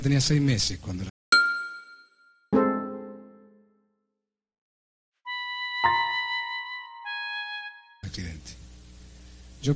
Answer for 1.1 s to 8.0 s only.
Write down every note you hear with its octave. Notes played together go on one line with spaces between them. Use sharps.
F6
G#3 C4 A4 C5
B5
A#5 C6 A6
G#5